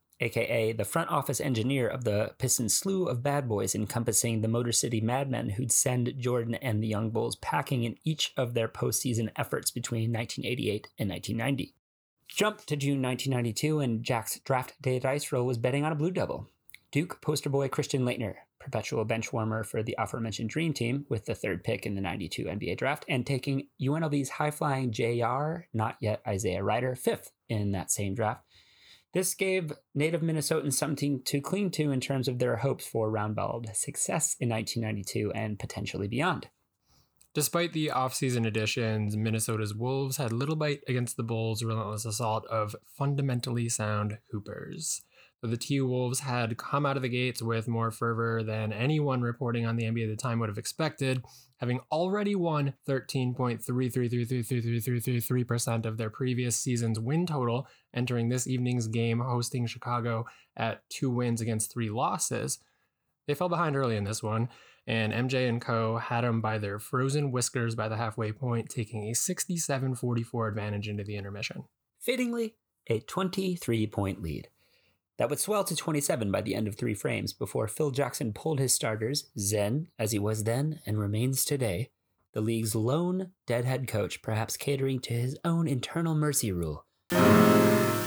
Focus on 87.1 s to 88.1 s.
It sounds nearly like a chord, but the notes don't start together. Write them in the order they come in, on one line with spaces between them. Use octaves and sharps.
F3 D#4 C3 G#3 A2